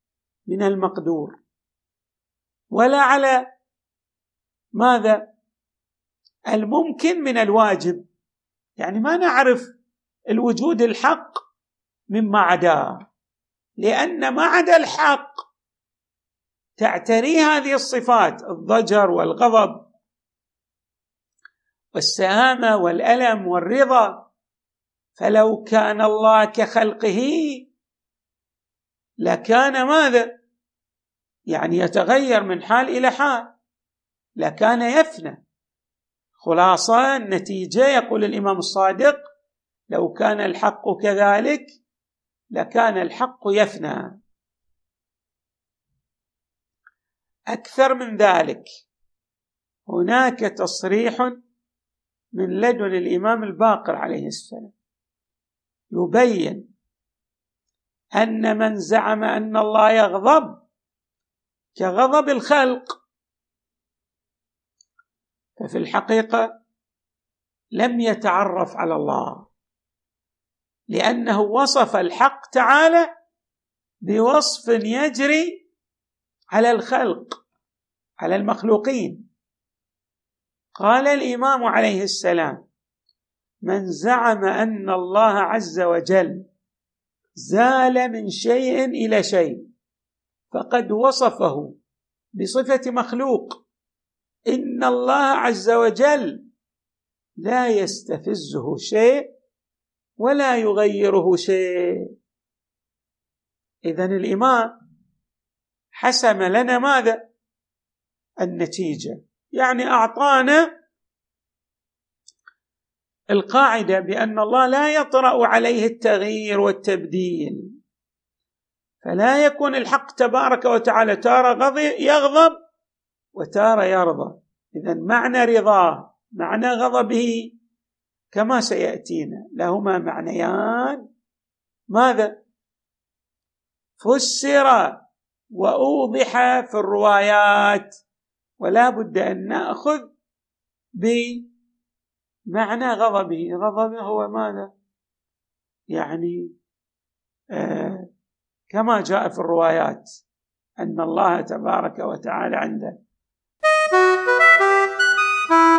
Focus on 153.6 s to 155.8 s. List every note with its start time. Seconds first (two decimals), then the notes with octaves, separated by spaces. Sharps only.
153.64 D#5
153.93 F#4
154.27 B4
154.39 E5
154.60 G4
154.99 F#6
155.18 D#6
155.50 E4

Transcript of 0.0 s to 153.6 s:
من المقدور ولا على ماذا؟ الممكن من الواجب. يعني ما نعرف الوجود الحق مما عداه لأن ما عدا الحق تعتري هذه الصفات الضجر والغضب والسهامه والألم والرضا. فلو كان الله كخلقه لكان ماذا؟ يعني يتغير من حال إلى حال لكان يفنى. خلاصة النتيجه يقول الإمام الصادق لو كان الحق كذلك لكان الحق يفنى. أكثر من ذلك هناك تصريح من لدن الإمام الباقر عليه السلام يبين أن من زعم أن الله يغضب كغضب الخلق. ففي الحقيقة لم يتعرف على الله لأنه وصف الحق تعالى بوصف يجري على الخلق على المخلوقين. قال الإمام عليه السلام من زعم أن الله عز وجل زال من شيء إلى شيء فقد وصفه بصفة مخلوق. إن الله عز وجل لا يستفزه شيء ولا يغيره شيء. اذا الإمام حسم لنا ماذا؟ النتيجة. يعني أعطانا القاعدة بأن الله لا يطرأ عليه التغيير والتبديل. فلا يكون الحق تبارك وتعالى تارة يغضب وتارة يرضى إذا معنى رضاه معنى غضبه كما سيأتينا. لهما معنيان. ماذا؟ فسر وأوضح في الروايات. ولا بد أن نأخذ بمعنى غضبه. غضبه هو ماذا؟ يعني آه كما جاء في الروايات أن الله تبارك وتعالى عنده